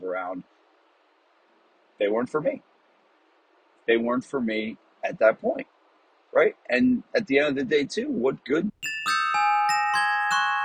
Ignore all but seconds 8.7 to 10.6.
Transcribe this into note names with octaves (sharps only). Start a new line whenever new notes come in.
A6 E7 F7
D#6 E6 G6 A6 C#7
G#5
A#6 E7
C6 G#6 G7
C6 C#6 F#6 E7